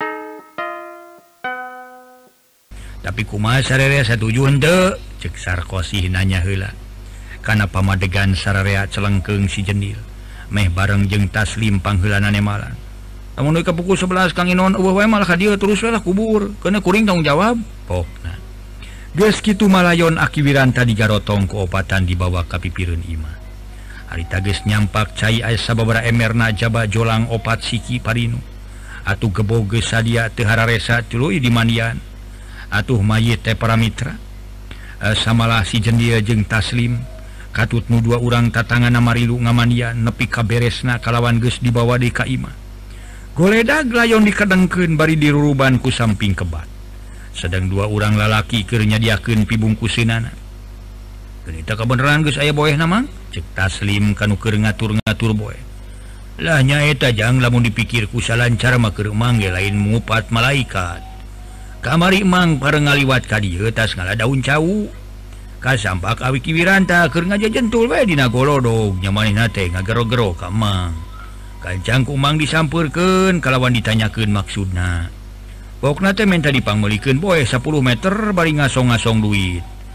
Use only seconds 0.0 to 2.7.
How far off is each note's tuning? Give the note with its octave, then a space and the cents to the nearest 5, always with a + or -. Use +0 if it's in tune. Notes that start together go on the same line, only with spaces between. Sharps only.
D#4 +0 A4 -40 A#5 +0
F4 -25 D#5 +0
B3 +40 F#5 +30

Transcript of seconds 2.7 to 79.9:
Tapi kuma sare satuju cek kosi nanya hela karena pamadegan sararea celengkeng si jenil. Meh bareng jeng taslim panghilanane malam namun ke pukul 11 Kang Inon uh malah dia teruslah kubur. Karena kuring tanggung jawab. Pokna. Ges gitu malayon akiwiran tadi garotong keobatan dibawa kapipirun Ima hari tagis nyampak cairababara Emerna Jaba Jolang opat Siki Parinu atuh geboge sadia Tehara Resa tilu di Manian atuh mayit te para Mitra. E, samalah si jendia jeung taslim. Katut nu dua orang tatangana Marilu ngamania nepi kaberesna kalawan ges dibawa di Kaima. Goledag layon dikedengken bari diruruban ku samping kebat. Sedang dua orang lalaki kernya diaken pibungku Senana Genita kebenaran geus aya boeh namang cek taslim kanuker ngatur-ngatur boylahnyaatajang lamun dipikirku salan cara make mangge lain mupat malaikat. Kamari Mang para ngaliwat ka katas ngala daun cau. Kasampak awi kiwiranta ke ngaja jentul wedina golodog nyamanin nate ngagero-gero kamang kancang kumang disampurken kalawan ditanyakan maksudna. Bokna teh minta dipangmelikan boy 10 meter bari ngasong-ngasong duit.